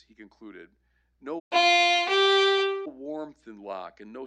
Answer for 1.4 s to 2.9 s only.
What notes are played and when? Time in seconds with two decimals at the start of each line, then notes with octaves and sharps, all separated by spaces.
1.53 F4
2.10 G4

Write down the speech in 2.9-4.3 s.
warmth in Locke and no